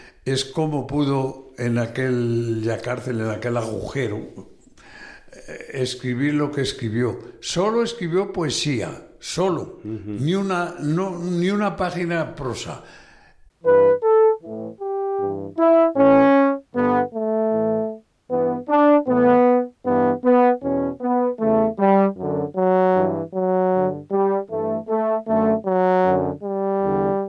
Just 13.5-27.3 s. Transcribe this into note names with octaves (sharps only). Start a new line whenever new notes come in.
G2 E3 B4
A4
A2 E3
G4
G2 E3
E4
A2 E3 C#4
G2 D3 B3
A3
A2 E3
G2 E3 B3
D4
A2 E3 B3
G2 E3 B3
B3
E2 B2 C#4
B3
E2 C#3 E3 A3
G3
F#2 D3
F#3
G2 E3
F#3
G2 D3
G3
G2 E3 A3
A3
F#2 D3 A3
F#3
F#2 D3
G3
E2 D3